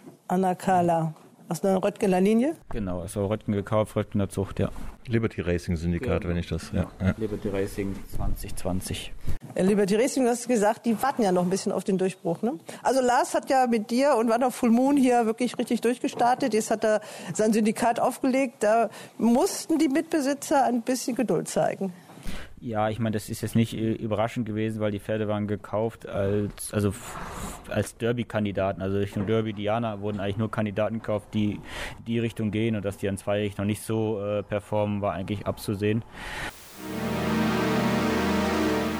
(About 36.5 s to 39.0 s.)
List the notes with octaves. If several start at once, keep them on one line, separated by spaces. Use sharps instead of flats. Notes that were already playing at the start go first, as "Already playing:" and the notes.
E2 B2 G3 A3 A#3 D#4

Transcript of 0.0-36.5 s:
Anna Kala. Aus einer Röttgener Linie? Genau, also Röttgen gekauft, Röttgener Zucht, ja. Liberty Racing Syndikat, genau. wenn ich das, ja. ja. Liberty Racing 2020. Äh, Liberty Racing, du hast gesagt, die warten ja noch ein bisschen auf den Durchbruch, ne? Also Lars hat ja mit dir und war noch Full Moon hier wirklich richtig durchgestartet. Jetzt hat er sein Syndikat aufgelegt. Da mussten die Mitbesitzer ein bisschen Geduld zeigen. Ja, ich meine, das ist jetzt nicht äh, überraschend gewesen, weil die Pferde waren gekauft als, also als Derby-Kandidaten. Also Richtung Derby Diana wurden eigentlich nur Kandidaten gekauft, die die Richtung gehen und dass die an zwei noch nicht so äh, performen, war eigentlich abzusehen.